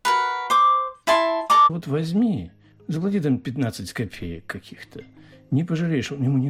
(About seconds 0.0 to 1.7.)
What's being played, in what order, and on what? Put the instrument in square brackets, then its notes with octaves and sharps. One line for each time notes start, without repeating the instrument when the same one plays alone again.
[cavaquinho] F#4 A#4 B4
C5 D6
E4 E5 A5 C6
A4 D5 A#5 D6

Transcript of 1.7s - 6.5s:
вот возьми, заплати там 15 копеек каких-то. Не пожалеешь, он ему не